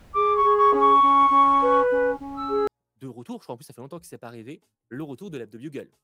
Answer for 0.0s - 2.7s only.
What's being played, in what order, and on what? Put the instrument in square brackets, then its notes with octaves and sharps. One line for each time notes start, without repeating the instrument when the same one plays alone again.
[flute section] G#4 D6
C#6
G#4
C#6
C#4
C#6
C#4
C#4
B4
C#4
C#4
E6
G#4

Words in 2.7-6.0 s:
de retour, je crois en plus ça fait longtemps que c'est pas arrivé, le retour de l'app de Bugle.